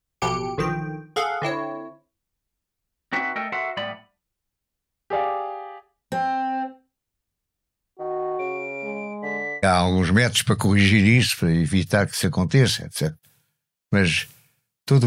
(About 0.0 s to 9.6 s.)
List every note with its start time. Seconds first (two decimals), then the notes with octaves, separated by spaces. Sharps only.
0.22 A1 B2 F3 G4 C#7 D7
0.58 B1 D3 D#3 F3 G5
1.16 G#4 A4 F5 F#5
1.42 D3 C4 E4 C#5
3.13 C4 D#4 E4 F#4 B4 F#5
3.36 A3 A4 A#4 D#5 G5
3.52 F#4 A4 A#4 C5 E5 F#5
3.77 A2 G3 B3 D5 B5
5.10 G4 G#4 D5 F5
6.12 C4
7.99 D#3 F#4
8.39 C#3 D7
8.83 G#3
9.23 D3 B6